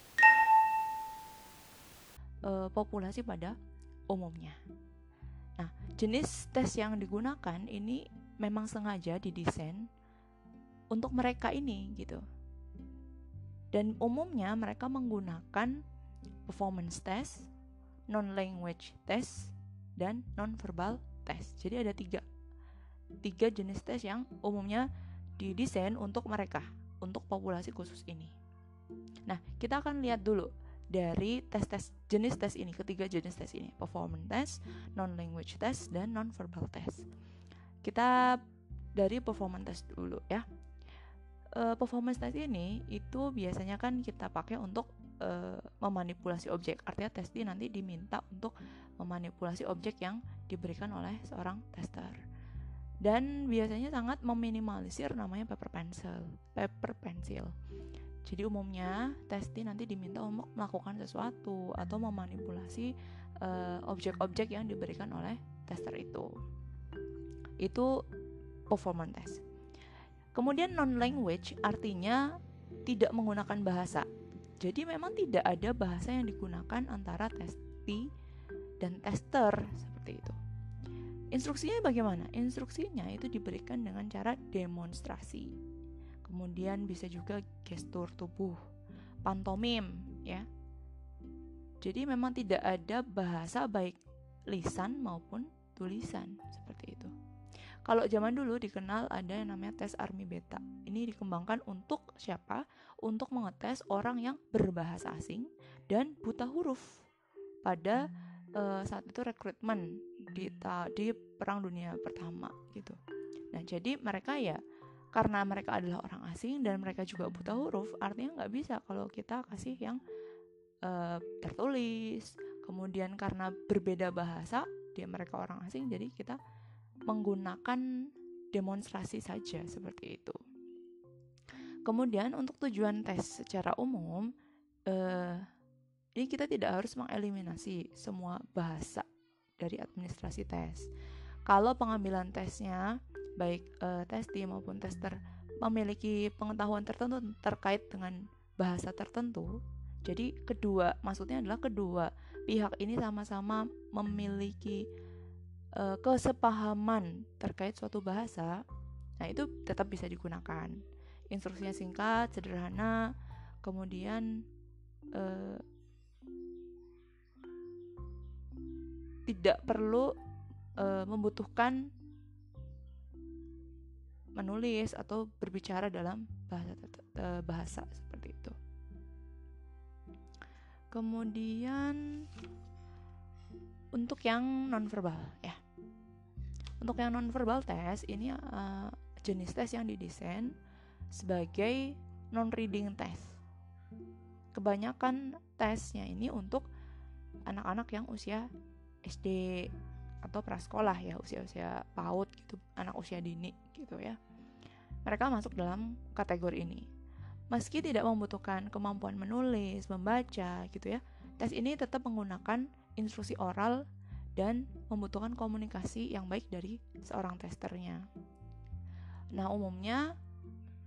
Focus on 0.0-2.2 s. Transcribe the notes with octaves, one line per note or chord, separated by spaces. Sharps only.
A5 A#6